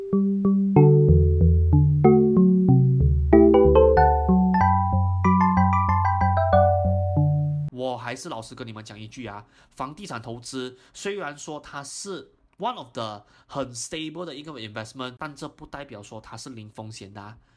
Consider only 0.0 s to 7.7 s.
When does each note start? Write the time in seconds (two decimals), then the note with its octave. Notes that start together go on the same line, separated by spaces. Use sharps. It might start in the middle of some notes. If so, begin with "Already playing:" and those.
Already playing: G4
0.13 G3
0.45 G3
0.76 D3 F#4 A4
1.09 E2
1.41 E2
1.73 D3
2.04 A3 F#4
2.37 F#3
2.69 C3
3.01 D2
3.33 A3 E4 G4
3.54 G4 B4
3.65 D2
3.75 A4 C5
3.97 D2 F#5 A5
4.29 F#3
4.54 A5
4.61 F#2 G5 B5
4.93 F#2
5.24 F#3 B5 D6
5.40 A5 C6
5.57 F#2 G5 B5
5.73 B5 D6
5.89 F#2 A5 C6
6.05 G5 B5
6.21 F#2 G5 B5
6.37 E5 G5
6.53 F#2 D5 F#5
6.85 F#2
7.17 D3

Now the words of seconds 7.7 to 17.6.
我还是老实跟你们讲一句啊，房地产投资虽然说它是 one of the 很 stable 的一个 investment，但这不代表说它是零风险的啊。